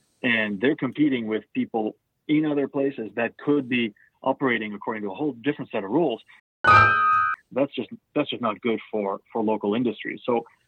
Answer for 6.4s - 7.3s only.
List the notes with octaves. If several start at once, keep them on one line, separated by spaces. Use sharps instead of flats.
D#6 E6 F#6 G6 D7